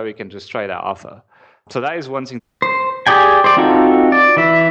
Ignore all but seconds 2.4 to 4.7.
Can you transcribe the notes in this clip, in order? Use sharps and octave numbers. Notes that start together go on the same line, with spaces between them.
C5
G4 G#4 D5 G5 G#5
C5 D5
C4 D#4 F4 F#4 A4
D5
E3 E5